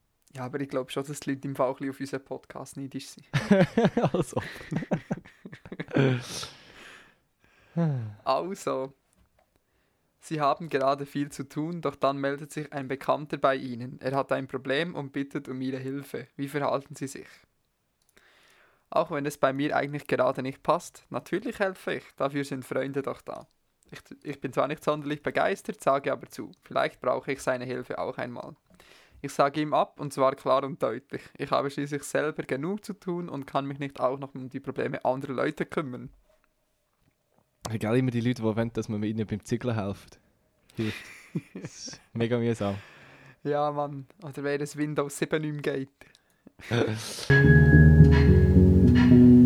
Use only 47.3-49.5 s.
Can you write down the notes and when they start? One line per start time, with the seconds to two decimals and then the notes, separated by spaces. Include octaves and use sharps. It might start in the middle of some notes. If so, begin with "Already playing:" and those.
Already playing: C#3 G#6
47.44 D#2
47.72 D#2
48.00 C#3
48.27 F#2
48.55 F#2
48.83 B2
49.11 B2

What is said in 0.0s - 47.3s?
Ja, aber ich glaube schon, dass die Leute im Fall auf unseren Podcast neidisch sind. Also. Also, Sie haben gerade viel zu tun, doch dann meldet sich ein Bekannter bei Ihnen. Er hat ein Problem und bittet um Ihre Hilfe. Wie verhalten Sie sich? Auch wenn es bei mir eigentlich gerade nicht passt, natürlich helfe ich, dafür sind Freunde doch da. Ich, ich bin zwar nicht sonderlich begeistert, sage aber zu, vielleicht brauche ich seine Hilfe auch einmal. Ich sage ihm ab und zwar klar und deutlich. Ich habe schließlich selber genug zu tun und kann mich nicht auch noch um die Probleme anderer Leute kümmern. Egal immer die Leute, die wollen, dass man ihnen beim Zügeln hilft. Hilft. Mega mühsam. Ja, Mann. Oder wenn es Windows 7 nicht mehr geht.